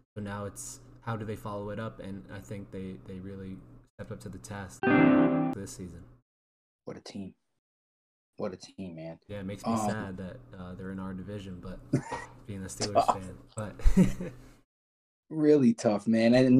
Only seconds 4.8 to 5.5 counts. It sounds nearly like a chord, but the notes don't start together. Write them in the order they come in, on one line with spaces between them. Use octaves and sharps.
G4 B3 D4 C4 E3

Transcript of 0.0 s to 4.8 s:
So now it's how do they follow it up? And I think they, they really stepped up to the task